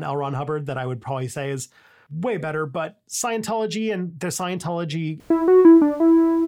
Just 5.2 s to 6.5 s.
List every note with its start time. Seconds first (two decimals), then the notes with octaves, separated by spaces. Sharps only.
5.30 E4
5.48 F#4
5.65 E4
5.82 D4
6.00 E4